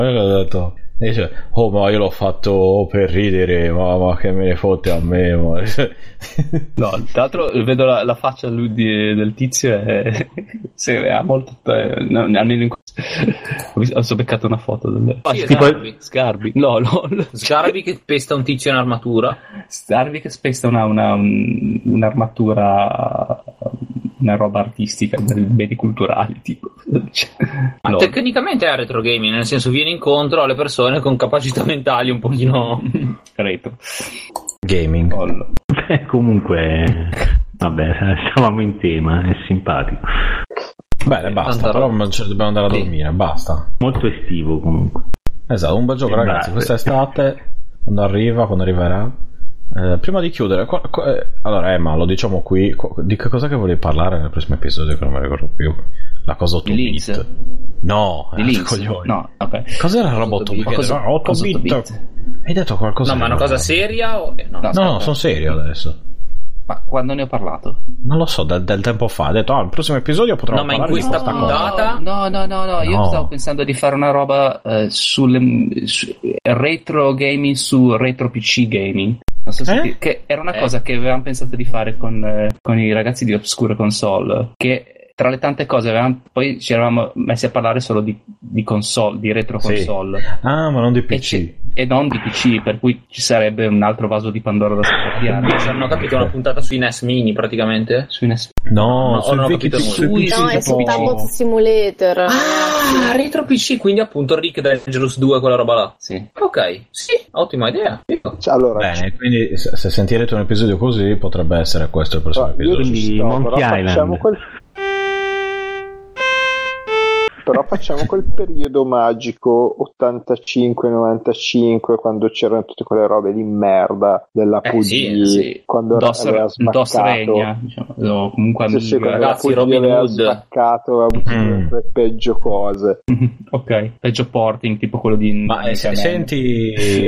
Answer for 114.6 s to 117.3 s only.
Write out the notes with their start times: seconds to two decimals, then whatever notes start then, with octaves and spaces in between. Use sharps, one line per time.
114.78 G4
116.18 C5
116.89 A4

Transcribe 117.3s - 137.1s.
però facciamo quel periodo magico 85-95 quando c'erano tutte quelle robe di merda della Eh, PUD sì, sì. quando Dos, aveva Dos smaccato Regna, diciamo, o comunque sì, sì, quando Ragazzi, Robin aveva Hood. smaccato aveva avuto Mm. le peggio cose ok, peggio porting, tipo quello di Ma eh, se senti